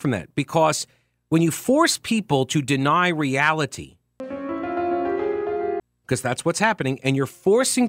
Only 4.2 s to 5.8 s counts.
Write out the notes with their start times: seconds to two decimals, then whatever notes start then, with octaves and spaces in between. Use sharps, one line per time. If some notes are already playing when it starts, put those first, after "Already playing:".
Already playing: C4
4.30 C#4
4.49 E4
4.63 F4
4.77 F4
4.91 C#4
5.05 G4
5.19 G#4
5.33 G#4
5.47 F4
5.61 G4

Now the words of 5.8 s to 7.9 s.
because that's what's happening, and you're forcing